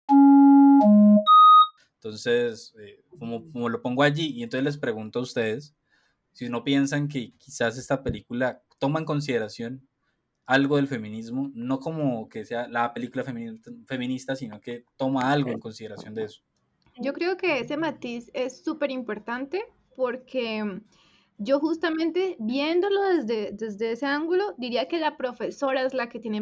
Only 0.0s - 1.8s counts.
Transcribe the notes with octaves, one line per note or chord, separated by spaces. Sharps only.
C#4
G#3
D#6